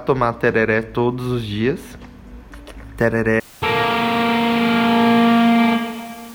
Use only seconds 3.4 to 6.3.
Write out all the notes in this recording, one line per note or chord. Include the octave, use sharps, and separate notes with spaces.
A#3 A4